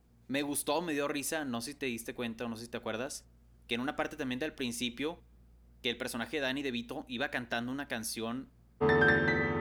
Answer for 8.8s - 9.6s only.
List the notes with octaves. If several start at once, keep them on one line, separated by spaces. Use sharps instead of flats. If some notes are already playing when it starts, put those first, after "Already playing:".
Already playing: E2 D3 A3
A6
G6
A6
B6